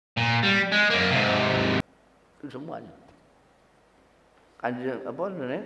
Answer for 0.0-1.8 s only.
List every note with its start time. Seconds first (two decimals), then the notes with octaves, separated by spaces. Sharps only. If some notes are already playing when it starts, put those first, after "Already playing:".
0.17 A#2
0.43 G3
0.72 G#3
0.90 F#2 A#3
1.11 G#2 C3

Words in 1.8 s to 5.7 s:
itu semuanya. Kanjeng apa nih?